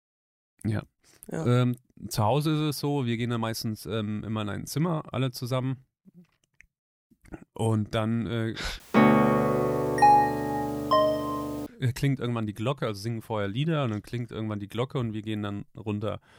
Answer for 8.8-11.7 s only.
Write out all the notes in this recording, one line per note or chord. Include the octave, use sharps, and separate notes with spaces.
D2 B2 C#5
G#5 A#6
D#5 C6